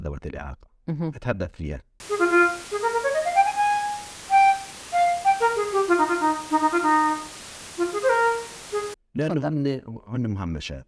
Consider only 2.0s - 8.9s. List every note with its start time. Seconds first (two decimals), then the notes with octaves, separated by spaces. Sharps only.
2.09 G#4
2.19 F4
2.29 F4
2.71 G#4
2.82 A#4
2.92 A#4
3.03 C#5
3.13 D#5
3.24 F5
3.35 G5
3.45 G#5
3.56 G#5
4.30 G5
4.92 F5
5.24 G5
5.40 A#4
5.55 G#4
5.72 G4
5.87 F4
5.98 D#4
6.08 F4
6.20 D#4
6.50 D#4
6.61 D#4
6.71 F4
6.82 D#4
7.77 F4
7.92 G#4
8.02 C5
8.09 A#4
8.72 G#4